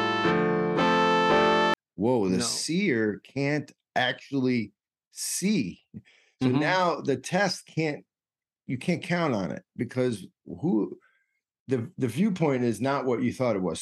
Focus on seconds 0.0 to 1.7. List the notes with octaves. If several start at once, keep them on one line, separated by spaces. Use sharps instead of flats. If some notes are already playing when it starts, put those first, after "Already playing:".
Already playing: A2 G3 F4 A4
D3 F3 A3
F3 A3 C4 A4
F3 A3 D4 G4